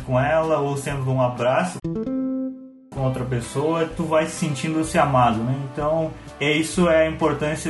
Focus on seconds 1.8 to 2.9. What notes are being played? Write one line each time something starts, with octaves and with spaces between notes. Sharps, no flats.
E3
A3
C4